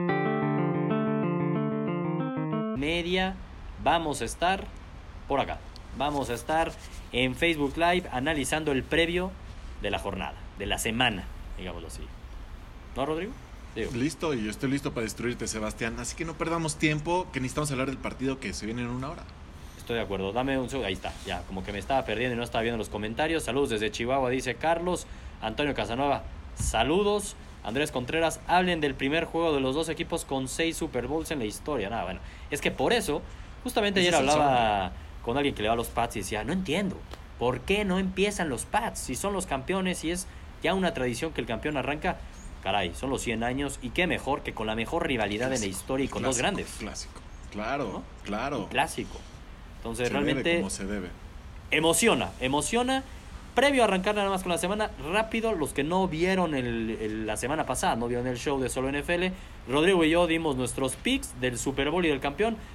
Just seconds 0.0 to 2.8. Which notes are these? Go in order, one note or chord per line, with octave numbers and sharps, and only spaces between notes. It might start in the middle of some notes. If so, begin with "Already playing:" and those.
Already playing: F3
D3 G4
A3
D3
F3
D3
A3
D3
F3
D3
A3
D3
F3
D#3
C4
D#3
A3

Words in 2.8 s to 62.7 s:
media vamos a estar por acá. Vamos a estar en Facebook Live analizando el previo de la jornada, de la semana, digámoslo así. ¿No, Rodrigo? Digo. Listo, y yo estoy listo para destruirte, Sebastián. Así que no perdamos tiempo, que necesitamos hablar del partido que se viene en una hora. Estoy de acuerdo. Dame un segundo. Ahí está. Ya, como que me estaba perdiendo y no estaba viendo los comentarios. Saludos desde Chihuahua, dice Carlos. Antonio Casanova, saludos. Andrés Contreras, hablen del primer juego de los dos equipos con seis Super Bowls en la historia. Nada, bueno. Es que por eso, justamente ayer hablaba con alguien que le va a los Pats y decía, no entiendo. ¿Por qué no empiezan los Pats? Si son los campeones y es ya una tradición que el campeón arranca. Caray, son los 100 años y qué mejor que con la mejor rivalidad en la historia y con dos grandes. Clásico. Claro, ¿No? claro. Clásico. Entonces Se debe realmente como se debe. emociona, emociona. Previo a arrancar nada más con la semana, rápido, los que no vieron el, el- la semana pasada, no vieron el show de Solo NFL, Rodrigo y yo dimos nuestros picks del Super Bowl y del campeón.